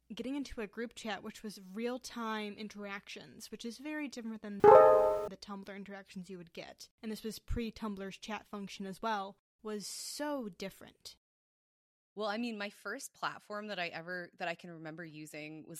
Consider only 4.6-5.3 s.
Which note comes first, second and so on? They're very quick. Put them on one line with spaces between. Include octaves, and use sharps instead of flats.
G#4 A4 C5 D#5